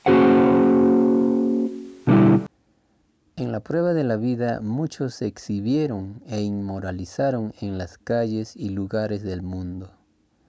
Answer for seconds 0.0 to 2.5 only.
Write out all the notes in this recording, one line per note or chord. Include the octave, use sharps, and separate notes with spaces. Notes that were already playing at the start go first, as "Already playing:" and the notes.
A#3 C#4 F#4 G#4 C5 F#5
B2 D3 G3 E4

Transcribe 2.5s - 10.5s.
En la prueba de la vida muchos se exhibieron e inmoralizaron en las calles y lugares del mundo